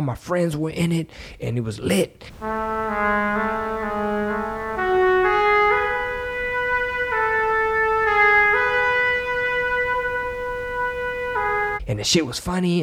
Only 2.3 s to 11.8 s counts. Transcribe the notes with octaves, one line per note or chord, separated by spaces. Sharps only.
A3
G#3
A3
G#3
A3
F#4
G#4
B4
A4
G#4
B4
B4
G#4